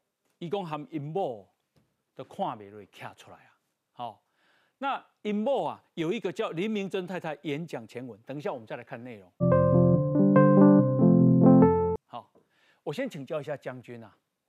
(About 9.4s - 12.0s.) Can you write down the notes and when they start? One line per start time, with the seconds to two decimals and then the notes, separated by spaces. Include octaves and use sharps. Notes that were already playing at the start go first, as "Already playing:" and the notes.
Already playing: F2 C3 F3 D5
9.52 F2 C5
9.72 C3 F3
9.94 D3
10.15 G3 D4
10.36 D3 C5
10.57 G3 D4
10.78 C3
10.99 F3 A3 C4
11.20 C3
11.41 F3 A3 C4
11.62 F2 A4